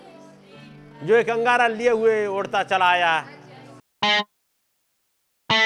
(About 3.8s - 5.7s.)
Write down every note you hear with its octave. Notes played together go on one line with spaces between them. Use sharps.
G#3
A3